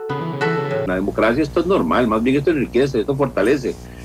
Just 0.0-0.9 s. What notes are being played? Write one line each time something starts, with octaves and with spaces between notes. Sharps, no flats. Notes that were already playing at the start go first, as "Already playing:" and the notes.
Already playing: F#4 A4
C#3 B3
E3
C#3
E3 F#4 A4 E5
C#3
A2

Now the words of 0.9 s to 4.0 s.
la democracia esto es normal, más bien esto enriquece, esto fortalece